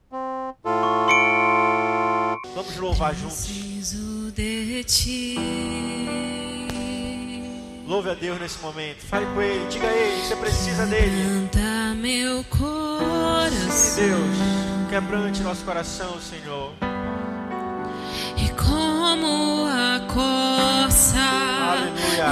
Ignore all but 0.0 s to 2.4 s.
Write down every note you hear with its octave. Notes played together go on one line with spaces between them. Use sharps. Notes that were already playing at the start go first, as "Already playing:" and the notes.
C4
A2 F4 A4
C#6
C6 C#7 D7